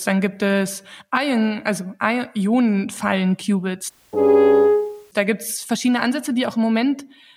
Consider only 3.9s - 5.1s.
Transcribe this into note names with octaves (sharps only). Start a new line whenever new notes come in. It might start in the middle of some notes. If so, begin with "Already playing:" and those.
G2 G3 C#4 G#4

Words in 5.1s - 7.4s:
Da gibt es verschiedene Ansätze, die auch im Moment,